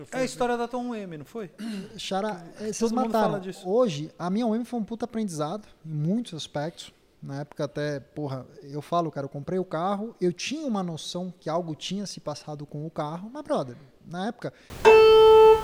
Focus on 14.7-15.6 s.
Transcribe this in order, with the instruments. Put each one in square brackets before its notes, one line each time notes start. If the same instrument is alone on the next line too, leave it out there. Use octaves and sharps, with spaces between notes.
[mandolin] A4